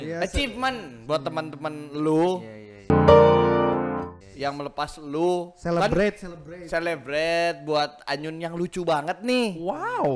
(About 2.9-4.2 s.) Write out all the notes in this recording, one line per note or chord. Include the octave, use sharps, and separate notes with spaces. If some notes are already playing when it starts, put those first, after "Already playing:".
Already playing: F2 D3 F3 G#3
A#4 D5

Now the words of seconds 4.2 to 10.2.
Yang melepas lu celebrate kan celebrate celebrate buat Anyun yang lucu banget nih Wow.